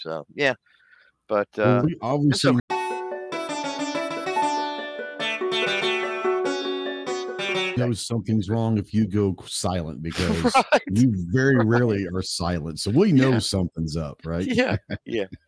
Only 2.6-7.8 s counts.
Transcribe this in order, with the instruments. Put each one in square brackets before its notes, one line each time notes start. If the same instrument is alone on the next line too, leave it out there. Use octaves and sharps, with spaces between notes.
[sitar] F#4 [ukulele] A5
[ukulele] B4
D5
[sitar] E4 [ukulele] B4
[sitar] D4 [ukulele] A5
[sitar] C#4
[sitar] D4 [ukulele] B4
[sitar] E4 [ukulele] D5
[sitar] E4
[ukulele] B4
[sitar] F#4
[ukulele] A5
[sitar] D4
[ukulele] B4
D5
B4
[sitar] A3 [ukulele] D5
[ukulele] F#4
[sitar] A3
[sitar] G3 [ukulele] B4
[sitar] A3 [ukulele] F#4
[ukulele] D5
F#4
[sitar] C#4 [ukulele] B4
[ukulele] F#4
D5
[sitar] B3 [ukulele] F#4
[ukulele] B4
[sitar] G3
[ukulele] F#4
[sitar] F#3